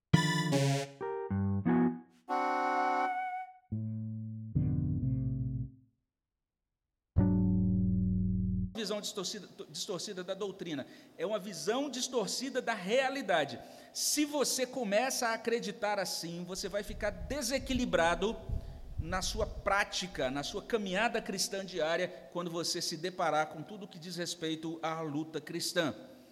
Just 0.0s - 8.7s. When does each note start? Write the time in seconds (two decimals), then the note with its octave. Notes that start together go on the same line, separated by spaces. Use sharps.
0.14 D3 D#3 F3 B5 A6
0.52 C#3
1.01 G4 A#4
1.30 G2
1.65 F3 B3 E4 F#4 G#5
2.29 C4 D4 F#4 F#5
3.72 A2
4.55 G#1 F2 B2 D3
5.02 A#1 A2 C3
7.16 E1 G#2 F#3 D4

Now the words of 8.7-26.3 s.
visão distorcida, distorcida da doutrina, é uma visão distorcida da realidade. Se você começa a acreditar assim, você vai ficar desequilibrado na sua prática, na sua caminhada cristã diária, quando você se deparar com tudo que diz respeito à luta cristã.